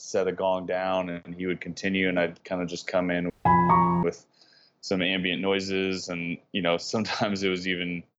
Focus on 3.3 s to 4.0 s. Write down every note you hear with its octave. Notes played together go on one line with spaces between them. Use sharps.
F2 G#5 B5
F2 A#5 C#6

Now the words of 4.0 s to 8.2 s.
with some ambient noises, and you know sometimes it was even